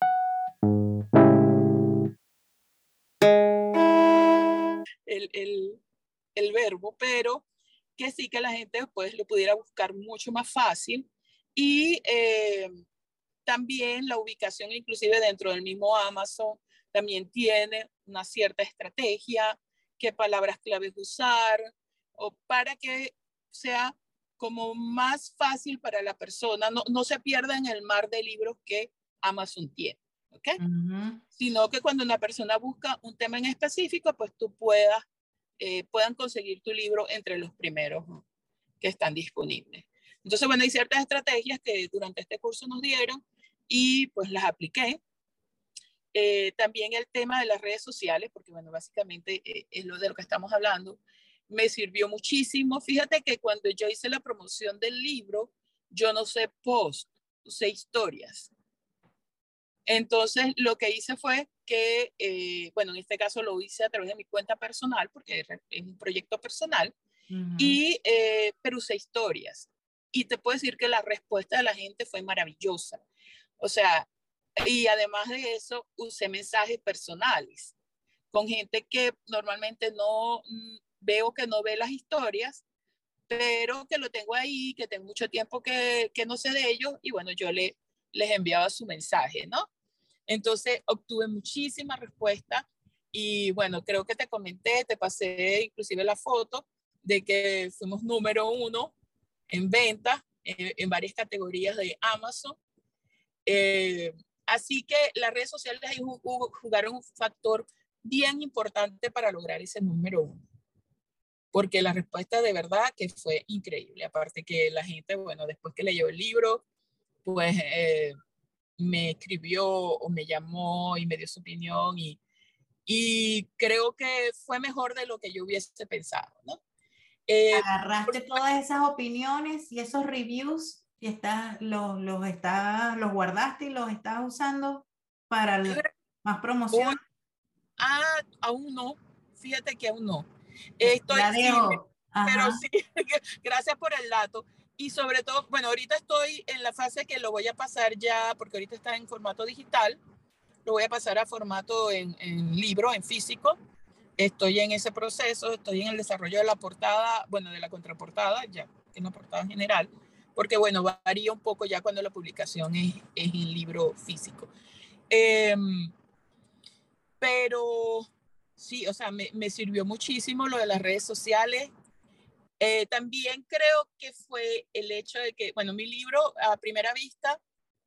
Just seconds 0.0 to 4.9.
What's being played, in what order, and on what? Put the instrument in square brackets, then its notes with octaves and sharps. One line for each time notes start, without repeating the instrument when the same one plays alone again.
[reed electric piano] F#5
G#2
A2 C#3 G#3 E4 G4
[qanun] G#3
[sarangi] E4